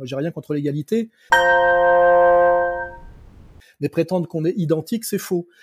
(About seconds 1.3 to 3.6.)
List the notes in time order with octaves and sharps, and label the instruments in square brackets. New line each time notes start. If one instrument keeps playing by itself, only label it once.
[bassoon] F3 [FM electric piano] A#5 G6